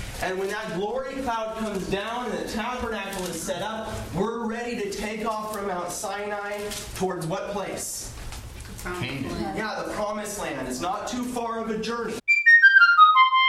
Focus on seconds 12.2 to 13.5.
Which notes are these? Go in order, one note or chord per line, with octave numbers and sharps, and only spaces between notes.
D7
A#6
G6
G6
F6
D#6
C6
C6